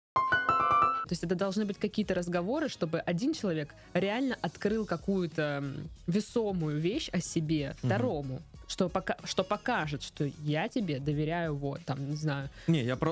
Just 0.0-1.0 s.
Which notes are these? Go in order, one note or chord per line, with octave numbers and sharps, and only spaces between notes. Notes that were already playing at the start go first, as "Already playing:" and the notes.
C6
F#6
E6
D6
D6
E6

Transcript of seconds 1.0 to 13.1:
То есть это должны быть какие-то разговоры, чтобы один человек реально открыл какую-то м, весомую вещь о себе второму. Что, пока, что покажет, что я тебе доверяю, вот, там, не знаю, Не, я про,